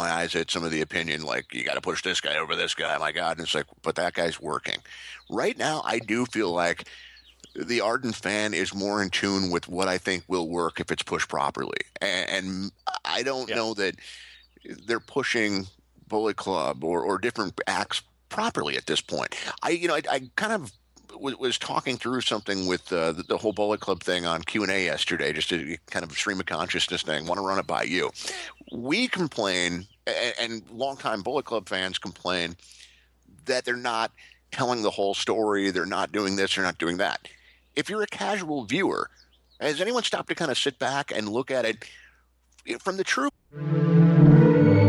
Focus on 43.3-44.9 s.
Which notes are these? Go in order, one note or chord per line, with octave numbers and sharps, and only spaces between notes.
D3 E3
A3 A#4 B4
G#2 D4 C#7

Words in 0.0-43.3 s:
my eyes at some of the opinion, like, you got to push this guy over this guy. My God. And it's like, but that guy's working. Right now, I do feel like the ardent fan is more in tune with what I think will work if it's pushed properly. And, and I don't yeah. know that they're pushing Bullet Club or, or different acts properly at this point. I, you know, I, I kind of w- was talking through something with uh, the, the, whole Bullet Club thing on Q and A yesterday, just a kind of stream of consciousness thing. Want to run it by you? We complain, and, and longtime Bullet Club fans complain that they're not telling the whole story. They're not doing this. They're not doing that. If you're a casual viewer, has anyone stopped to kind of sit back and look at it from the true